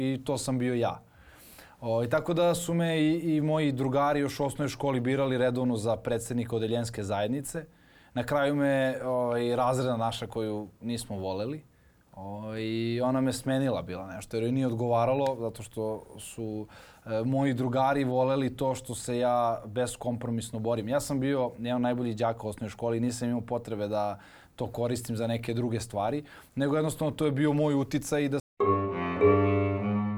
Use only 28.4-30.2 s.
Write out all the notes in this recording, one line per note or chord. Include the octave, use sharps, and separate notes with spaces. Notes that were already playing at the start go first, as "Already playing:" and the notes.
G2 G4
F2
G2 G#4
G#2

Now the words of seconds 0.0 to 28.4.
I to sam bio ja. O, i tako da su me i, i moji drugari još u osnovnoj školi birali redovno za predsednika odeljenske zajednice. Na kraju me o, i razreda naša koju nismo voleli. O, I ona me smenila bila nešto, jer joj nije odgovaralo, zato što su moji drugari voleli to što se ja beskompromisno borim. Ja sam bio jedan najbolji đak u osnovnoj školi, nisam imao potrebe da to koristim za neke druge stvari, nego jednostavno to je bio moj uticaj i da